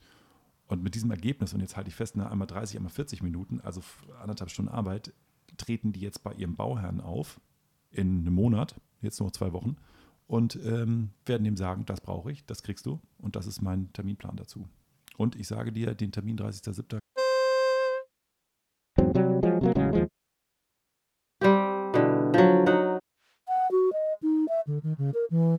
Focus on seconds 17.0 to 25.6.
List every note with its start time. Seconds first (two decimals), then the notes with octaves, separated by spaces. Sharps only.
17.18 C5
18.98 E2 G#2 F#3 C4
19.15 C3 F#3 G3
19.43 F3 F#3 G#3
19.61 C3 F#3 A#3
19.75 A1 C#3 F#3 G#3
19.93 D#2 F3 G#3
21.41 G3 C4 G4
21.94 B2 D3 E3
22.34 F3 F#3
22.66 F#3 D#4 F#5
23.48 F#5
23.71 F#4
23.93 D#5
24.23 D#4
24.48 E5
24.67 D3
24.83 D#3
24.98 C#3
25.14 A#4
25.31 E3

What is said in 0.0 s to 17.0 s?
Und mit diesem Ergebnis, und jetzt halte ich fest, ne, einmal 30, einmal 40 Minuten, also anderthalb Stunden Arbeit, treten die jetzt bei ihrem Bauherrn auf in einem Monat, jetzt nur zwei Wochen und ähm, werden ihm sagen, das brauche ich, das kriegst du und das ist mein Terminplan dazu. Und ich sage dir, den Termin 30.07.